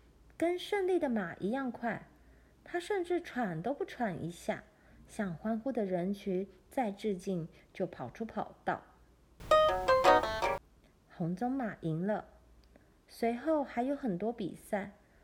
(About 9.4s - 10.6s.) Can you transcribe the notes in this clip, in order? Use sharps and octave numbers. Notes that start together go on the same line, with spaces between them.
D#5
F#3
C5 C6
F#3 B3 C#4 D#4
A3
C#3 G3 A#3